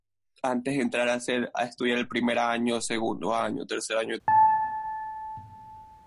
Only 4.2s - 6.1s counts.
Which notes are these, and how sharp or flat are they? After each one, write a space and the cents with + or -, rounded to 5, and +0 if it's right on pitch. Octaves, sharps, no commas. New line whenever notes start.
A5 -15